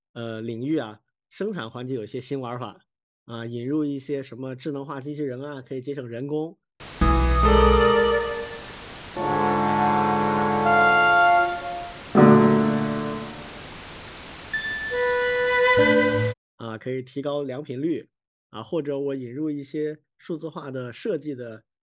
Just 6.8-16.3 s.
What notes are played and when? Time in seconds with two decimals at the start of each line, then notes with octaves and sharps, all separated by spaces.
7.01 B1 E3 D#6
7.43 G#3 A4 A#4 D5
9.16 G#2 D3 F4 C#5 A5
10.65 F5
12.15 A#2 D3 F#3 A3
14.53 A6
14.91 B4
15.77 A2 D4 G6